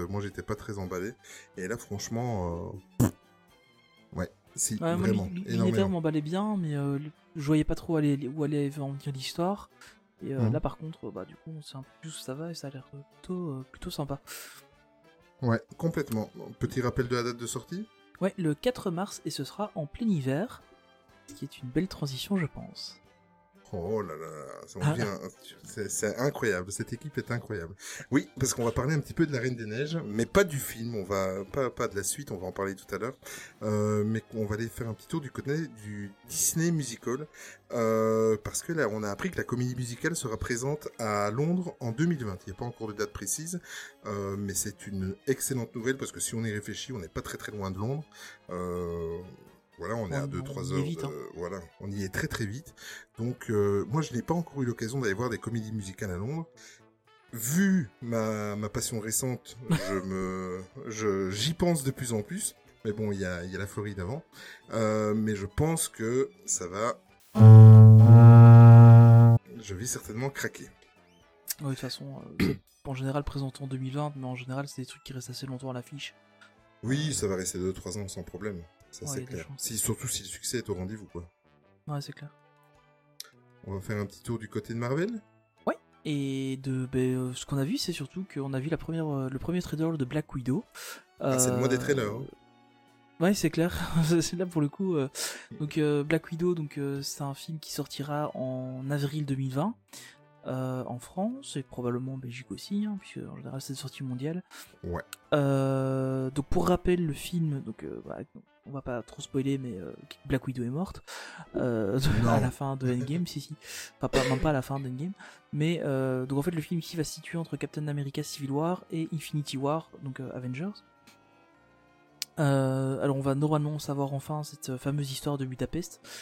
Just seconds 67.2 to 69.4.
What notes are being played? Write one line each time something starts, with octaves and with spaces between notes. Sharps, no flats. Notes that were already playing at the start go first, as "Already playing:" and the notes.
A2
A#2